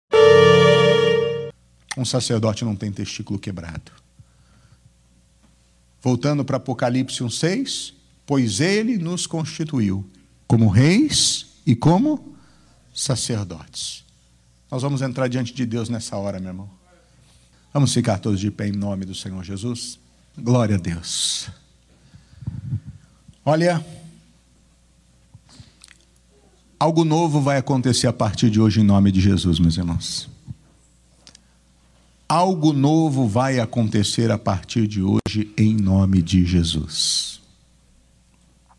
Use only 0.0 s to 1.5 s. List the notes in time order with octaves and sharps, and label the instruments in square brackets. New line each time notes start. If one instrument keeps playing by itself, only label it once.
[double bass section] G2 C#3 F3 [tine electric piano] A4 [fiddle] A#4 [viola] D5